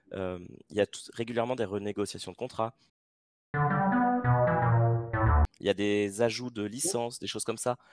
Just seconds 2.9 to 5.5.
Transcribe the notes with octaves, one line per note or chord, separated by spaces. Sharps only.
D3
G3
B3
B2
E3
A#2
A2
D2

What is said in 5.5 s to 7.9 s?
il y a des ajouts de licences, des choses comme ça.